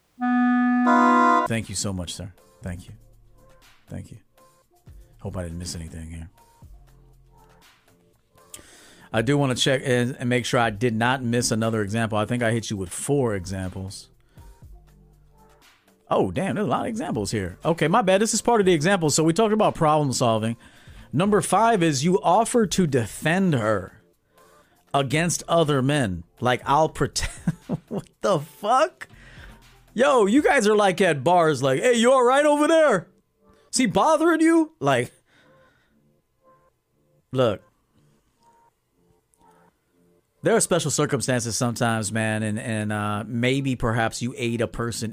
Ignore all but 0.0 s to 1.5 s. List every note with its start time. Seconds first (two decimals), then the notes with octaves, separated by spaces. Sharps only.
0.20 B3
0.86 D#4 F4 B4